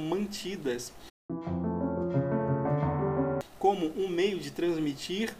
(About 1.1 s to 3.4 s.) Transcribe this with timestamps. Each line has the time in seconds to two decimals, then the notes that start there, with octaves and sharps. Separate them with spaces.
1.30 E3
1.47 F2
1.64 A3
1.81 C#4
1.97 F3
2.14 C#3
2.32 A3
2.48 C#3
2.65 D3
2.82 E2
2.99 G3
3.17 C#4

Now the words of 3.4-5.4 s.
como um meio de transmitir